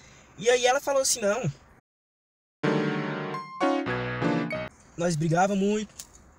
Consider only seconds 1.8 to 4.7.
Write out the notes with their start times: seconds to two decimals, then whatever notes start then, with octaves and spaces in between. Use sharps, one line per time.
2.63 D3 D#3 F#3 G3 A3
3.34 C6
3.61 C#4 D#4 F4 C#5 F#5 C#6
3.86 B1 B2 B4 G#6
4.21 C#3 E3 F3 A#3 D4
4.50 B1 D#5 C#7